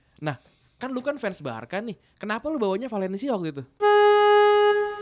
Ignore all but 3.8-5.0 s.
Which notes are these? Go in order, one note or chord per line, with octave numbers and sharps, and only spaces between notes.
G#4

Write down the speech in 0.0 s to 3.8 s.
Nah, kan lu kan fans Barca nih. Kenapa lu bawanya Valencia waktu itu?